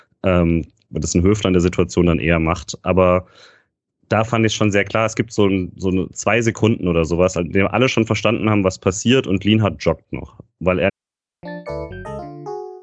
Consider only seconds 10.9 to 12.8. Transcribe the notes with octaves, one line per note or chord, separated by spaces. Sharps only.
F3 D4 A6
D2 E4 A4 B4 D5 C#7
G1 F#3 G6
C#2 G#3 A4 D#5
D3 F4
F#4 G#4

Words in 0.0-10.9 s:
Ähm, das ein Höfler in der Situation dann eher macht. Aber da fand ich schon sehr klar, es gibt so, ein, so eine zwei Sekunden oder sowas, in dem alle schon verstanden haben, was passiert und Lienhardt joggt noch, weil er